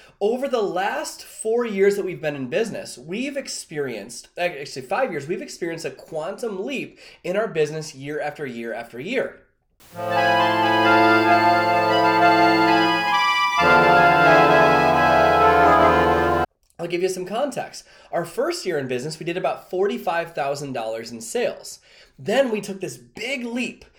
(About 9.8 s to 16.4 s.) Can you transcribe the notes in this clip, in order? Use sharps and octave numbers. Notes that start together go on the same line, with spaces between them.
A2 F3
A5
G#5 B5
A5 C6
G#5 B5
F5 A5
G#5
F5 A5
A5
B5
F5 A5
F5 A5
G#5 B5
C6
B5 D6
B5
E2 D3 F3 F5 A5
F5 A5
G#5
F5 A5
E5 G#5
A5
E5 G#5
E5 G#5
F4 A4
E4 G#4
G#4
F4
F4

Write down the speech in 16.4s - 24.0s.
I'll give you some context. Our first year in business, we did about $45,000 in sales. Then we took this big leap